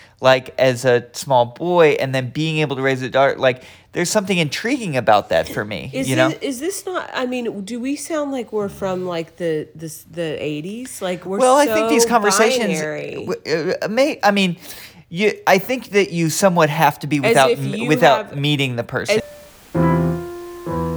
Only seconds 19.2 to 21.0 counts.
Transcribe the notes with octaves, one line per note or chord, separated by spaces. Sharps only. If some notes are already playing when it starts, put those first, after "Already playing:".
Already playing: D5
E2 C3 E3 F4
E4
F4
E2 E3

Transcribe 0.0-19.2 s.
like as a small boy and then being able to raise a daughter. Like, there's something intriguing about that for me. Is you know, this, is this not? I mean, do we sound like we're from like the this the 80s? Like we're well, so I think these conversations binary. uh, may. I mean you I think that you somewhat have to be without without have, meeting the person.